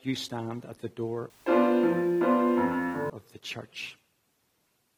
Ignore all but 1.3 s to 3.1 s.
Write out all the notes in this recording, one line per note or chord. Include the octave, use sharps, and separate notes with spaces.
B3 D4 F4 C5
F3
B3 D4 F4 C5
F2
D3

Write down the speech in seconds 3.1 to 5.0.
of the church